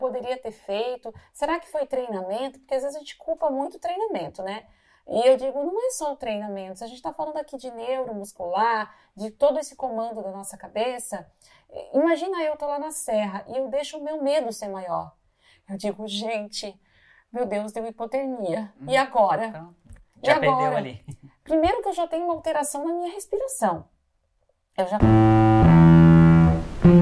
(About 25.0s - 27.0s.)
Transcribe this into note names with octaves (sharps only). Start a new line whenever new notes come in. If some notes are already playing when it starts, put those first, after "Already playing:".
A2
E2
F3